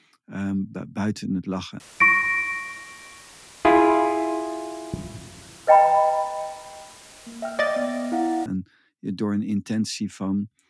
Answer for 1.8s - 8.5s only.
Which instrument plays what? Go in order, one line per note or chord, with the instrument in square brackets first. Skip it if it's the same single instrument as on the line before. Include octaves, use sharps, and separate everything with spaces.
[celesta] C#6 A#6 D7
[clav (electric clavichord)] E4 F4 G#4
[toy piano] B4 D#5 G5 A#5 B5
[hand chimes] A#3
E5 G5 F6
[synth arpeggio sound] D5 D#5 A6
[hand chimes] B3
E4 F5 F#5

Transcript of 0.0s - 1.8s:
ehm, bu- buiten het lachen.